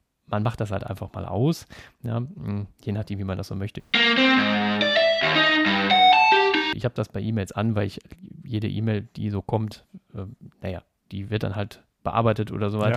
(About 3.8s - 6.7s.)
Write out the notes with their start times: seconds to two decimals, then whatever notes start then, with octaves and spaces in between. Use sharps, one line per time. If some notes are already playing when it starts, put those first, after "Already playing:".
3.95 A#3
4.17 C4
4.37 G#2
4.82 D5
4.96 E5
5.22 D#2
5.35 D#4
5.66 G2
5.91 F#5
6.13 A5
6.32 G4
6.54 D#4